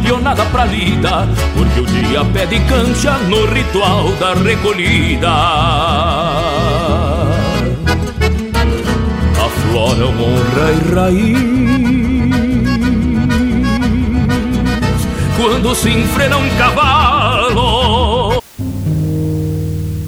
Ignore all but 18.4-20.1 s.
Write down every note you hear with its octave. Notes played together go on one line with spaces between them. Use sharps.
D#1 G2 C4
D#3